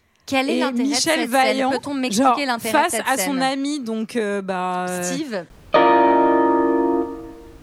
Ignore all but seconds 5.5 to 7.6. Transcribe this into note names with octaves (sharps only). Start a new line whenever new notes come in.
C#4 E4 F4 A#4 D5 D#5